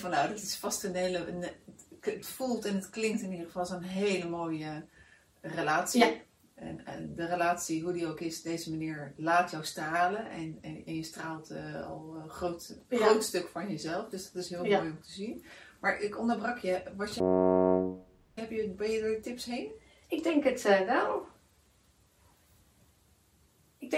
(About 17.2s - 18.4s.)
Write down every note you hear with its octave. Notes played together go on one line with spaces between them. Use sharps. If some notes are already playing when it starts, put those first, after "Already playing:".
Already playing: F#2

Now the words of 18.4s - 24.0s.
heb je ben je door de tips heen? Ik denk het uh, wel. Ik